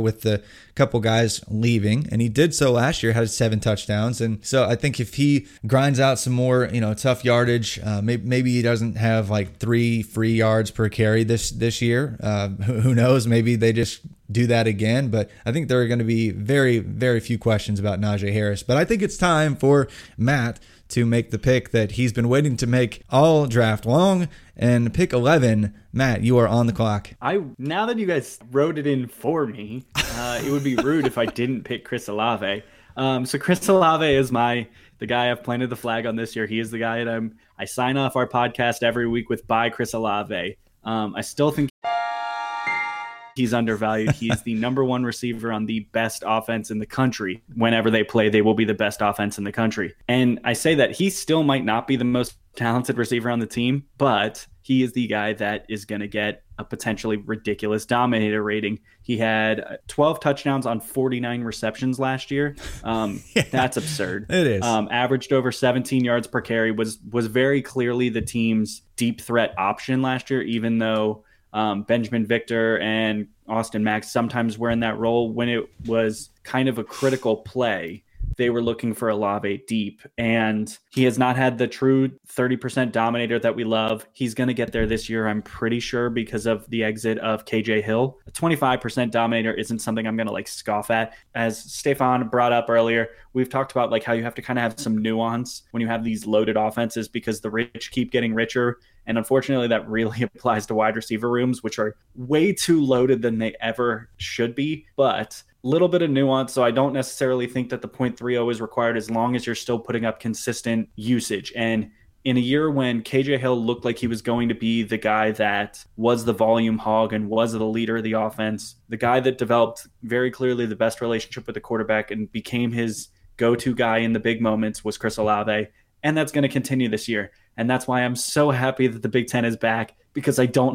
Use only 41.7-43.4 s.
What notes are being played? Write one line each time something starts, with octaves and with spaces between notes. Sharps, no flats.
F5 G#5 A#5 D6 F6
C7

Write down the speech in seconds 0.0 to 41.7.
with the couple guys leaving. And he did so last year, had seven touchdowns. And so I think if he grinds out some more, you know, tough yardage, uh, maybe, maybe he doesn't have like three free yards per carry this, this year. Uh, who knows? Maybe they just do that again. But I think there are going to be very, very few questions about Najee Harris. But I think it's time for Matt to make the pick that he's been waiting to make all draft long. And pick 11, Matt, you are on the clock. I now that you guys wrote it in for me, uh, it would be rude if I didn't pick Chris Olave. Um, so Chris Olave is my the guy I've planted the flag on this year. He is the guy that I'm. I sign off our podcast every week with by Chris Olave." Um, I still think